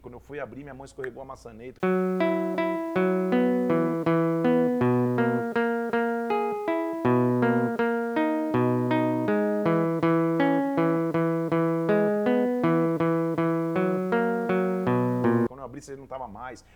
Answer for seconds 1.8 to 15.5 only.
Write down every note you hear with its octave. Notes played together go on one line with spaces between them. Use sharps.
F#3
E4
E4
F#3
B3
E3
E3
B3
B2
A#3
A#3
A#3
G#4
E4
B2
A#3
A#3
D#4
B2
D#4
G#3
E3
E3
C#4
E3
E3
E3
G#3
B3
E3
E3
E3
F#3
A#3
F#3
B2
A#2